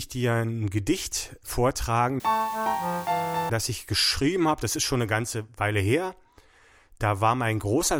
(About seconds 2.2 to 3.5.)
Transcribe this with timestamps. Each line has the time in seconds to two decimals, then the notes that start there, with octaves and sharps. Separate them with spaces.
2.25 A3 A5 C#6
2.52 A3
2.66 G5 A#5
2.80 F3
3.07 E3 F5 A5
3.34 A5